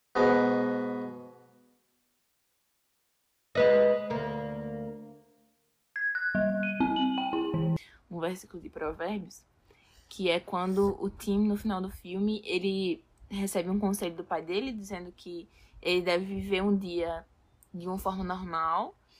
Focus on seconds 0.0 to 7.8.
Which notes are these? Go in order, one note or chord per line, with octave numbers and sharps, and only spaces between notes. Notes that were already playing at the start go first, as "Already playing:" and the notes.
G#2 B2 B3
G#3 B4 D#5
D2 A#3
G#6
F#6
G3
D#7
C4
F#7
G5
E4
E3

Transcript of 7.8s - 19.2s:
um versículo de Provérbios, que é quando o Tim, no final do filme, ele recebe um conselho do pai dele, dizendo que ele deve viver um dia de uma forma normal,